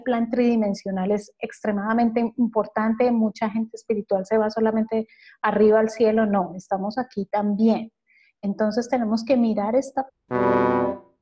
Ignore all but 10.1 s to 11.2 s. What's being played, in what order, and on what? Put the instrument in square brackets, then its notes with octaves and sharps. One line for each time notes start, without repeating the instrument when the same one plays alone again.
[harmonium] F2 G3 [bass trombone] B2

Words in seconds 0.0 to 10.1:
plan tridimensional es extremadamente importante, mucha gente espiritual se va solamente arriba al cielo, no, estamos aquí también. Entonces tenemos que mirar esta